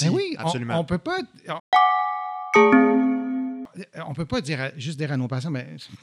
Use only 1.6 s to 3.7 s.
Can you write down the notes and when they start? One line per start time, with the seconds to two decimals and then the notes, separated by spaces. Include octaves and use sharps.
1.73 F#5 G#5 D6
2.54 A3 G#4 A5 D#6 C#7
2.73 C4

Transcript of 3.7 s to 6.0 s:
on peut pas dire, juste dire à nos patients, mais,